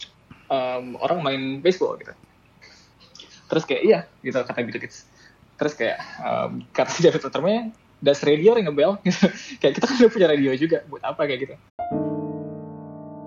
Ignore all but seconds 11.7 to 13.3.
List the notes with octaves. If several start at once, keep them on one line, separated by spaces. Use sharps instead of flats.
F5
G2 D#3 A3 D4 D#5